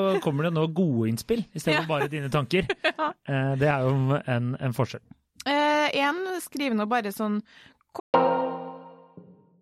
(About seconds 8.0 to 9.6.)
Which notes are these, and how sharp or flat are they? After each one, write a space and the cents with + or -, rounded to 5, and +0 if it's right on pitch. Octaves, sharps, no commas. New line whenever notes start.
F3 -30 C4 +0 A#4 +0